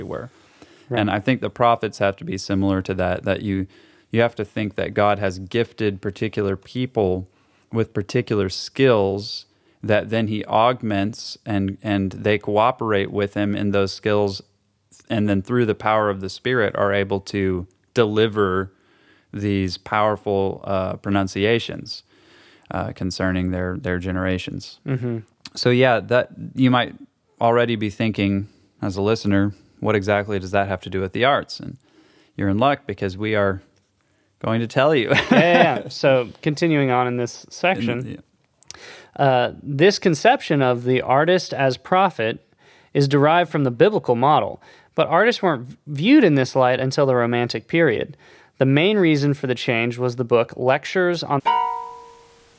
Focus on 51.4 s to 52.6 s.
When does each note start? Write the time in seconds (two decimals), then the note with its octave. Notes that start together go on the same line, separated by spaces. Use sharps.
51.45 A#4 F#5 A#5 B5